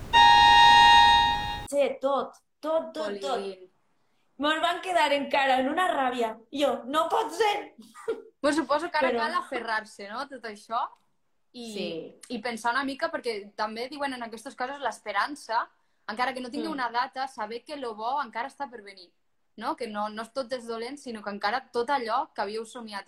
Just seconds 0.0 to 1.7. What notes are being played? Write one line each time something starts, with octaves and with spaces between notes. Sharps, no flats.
G#5 A#5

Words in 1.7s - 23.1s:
Che, tot, tot, tot, tot. Me'n van quedar encara en una ràbia. Jo, no pot ser! Pues suposo que ara Però- cal aferrar-se, no?, tot això. I, Sí. I pensar una mica, perquè també diuen en aquestes coses l'esperança, encara que no tingui Mm. una data, saber que lo bo encara està per venir. No? Que no, no és tot és dolent, sinó que encara tot allò que havíeu somiat